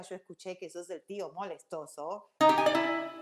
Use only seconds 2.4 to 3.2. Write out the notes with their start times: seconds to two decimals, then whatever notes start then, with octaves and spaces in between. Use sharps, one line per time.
2.41 D#4
2.49 G4
2.58 G#5
2.66 D5
2.75 E4